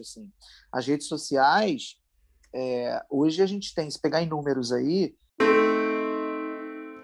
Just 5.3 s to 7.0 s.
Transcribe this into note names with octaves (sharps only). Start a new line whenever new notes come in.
A3 C4 D#4